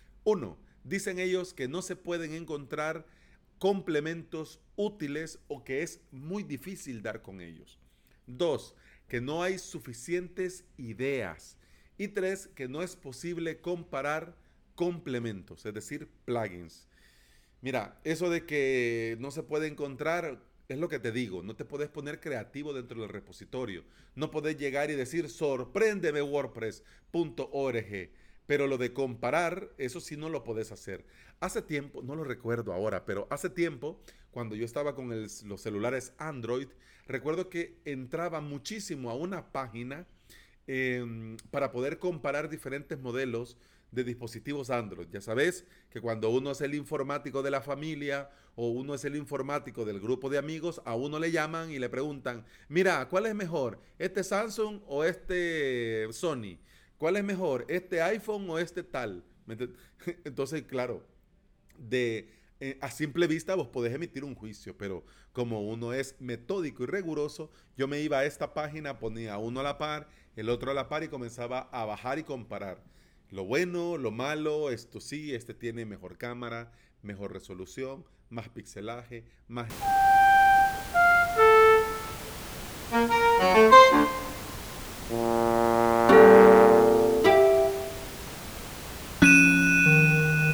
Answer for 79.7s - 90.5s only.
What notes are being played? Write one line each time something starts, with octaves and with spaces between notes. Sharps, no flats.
G5
F5
A4
A#3
A#4
F#3
A3
C5
D2
A#2
G3 C4 A4
E4 G4
F3 C#4 F#6 D#7 E7
D#3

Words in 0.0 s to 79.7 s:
Uno, dicen ellos que no se pueden encontrar complementos útiles o que es muy difícil dar con ellos. Dos, que no hay suficientes ideas. Y tres, que no es posible comparar complementos, es decir, plugins. Mira, eso de que no se puede encontrar, es lo que te digo, no te puedes poner creativo dentro del repositorio. No puedes llegar y decir, sorpréndeme wordpress.org. Pero lo de comparar, eso sí no lo puedes hacer. Hace tiempo, no lo recuerdo ahora, pero hace tiempo, cuando yo estaba con los celulares Android, recuerdo que entraba muchísimo a una página em, para poder comparar diferentes modelos de dispositivos Android. Ya sabes que cuando uno es el informático de la familia o uno es el informático del grupo de amigos, a uno le llaman y le preguntan, mira, ¿cuál es mejor? ¿Este Samsung o este Sony? ¿Cuál es mejor? ¿Este iPhone o este tal? Entonces, claro, de eh, a simple vista vos podés emitir un juicio, pero como uno es metódico y riguroso, yo me iba a esta página, ponía uno a la par, el otro a la par y comenzaba a bajar y comparar. Lo bueno, lo malo, esto sí, este tiene mejor cámara, mejor resolución, más pixelaje, más